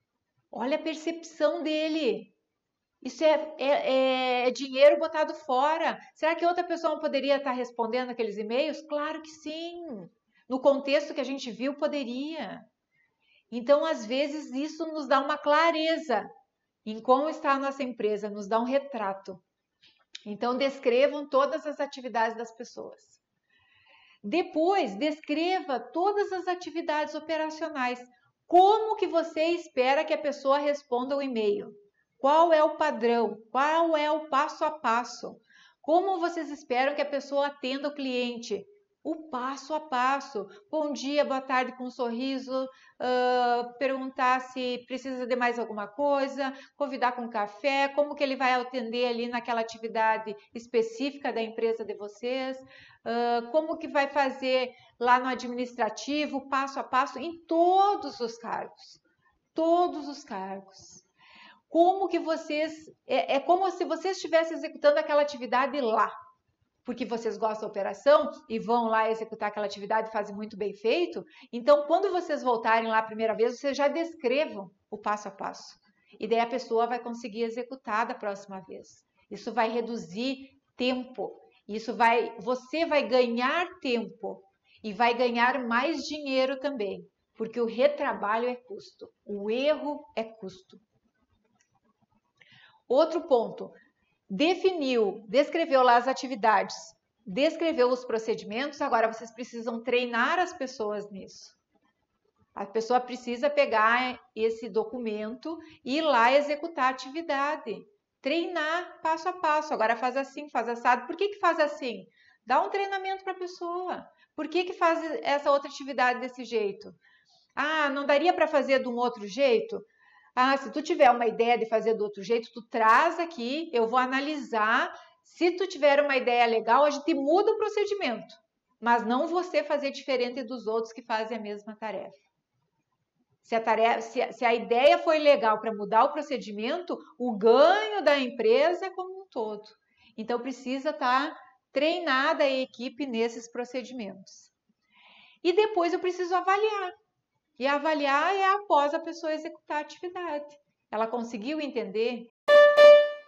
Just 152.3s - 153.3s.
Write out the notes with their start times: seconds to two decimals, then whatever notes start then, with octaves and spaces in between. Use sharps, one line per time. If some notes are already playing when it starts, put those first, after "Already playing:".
152.48 D5
152.77 D5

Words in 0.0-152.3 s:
Olha a percepção dele. Isso é, é, é, dinheiro botado fora. Será que outra pessoa não poderia estar respondendo aqueles e-mails? Claro que sim. No contexto que a gente viu, poderia. Então, às vezes, isso nos dá uma clareza em como está a nossa empresa, nos dá um retrato. Então, descrevam todas as atividades das pessoas. Depois, descreva todas as atividades operacionais. Como que você espera que a pessoa responda o e-mail? Qual é o padrão? Qual é o passo a passo? Como vocês esperam que a pessoa atenda o cliente? O passo a passo. Bom dia, boa tarde com um sorriso, uh, perguntar se precisa de mais alguma coisa, convidar com café, como que ele vai atender ali naquela atividade específica da empresa de vocês, uh, como que vai fazer lá no administrativo, passo a passo, em todos os cargos. Todos os cargos. Como que vocês. É, é como se vocês estivessem executando aquela atividade lá porque vocês gostam da operação e vão lá executar aquela atividade e fazem muito bem feito. Então, quando vocês voltarem lá a primeira vez, vocês já descrevam o passo a passo. E daí a pessoa vai conseguir executar da próxima vez. Isso vai reduzir tempo. Isso vai, você vai ganhar tempo e vai ganhar mais dinheiro também, porque o retrabalho é custo, o erro é custo. Outro ponto, definiu, descreveu lá as atividades, descreveu os procedimentos, agora vocês precisam treinar as pessoas nisso. A pessoa precisa pegar esse documento e ir lá executar a atividade. Treinar passo a passo. Agora faz assim, faz assado. Por que, que faz assim? Dá um treinamento para a pessoa. Por que, que faz essa outra atividade desse jeito? Ah, não daria para fazer de um outro jeito? Ah, se tu tiver uma ideia de fazer do outro jeito, tu traz aqui, eu vou analisar. Se tu tiver uma ideia legal, a gente muda o procedimento, mas não você fazer diferente dos outros que fazem a mesma tarefa. Se a, tarefa, se se a ideia foi legal para mudar o procedimento, o ganho da empresa é como um todo. Então precisa estar tá treinada a equipe nesses procedimentos. E depois eu preciso avaliar. E avaliar é após a pessoa executar a atividade. Ela conseguiu entender?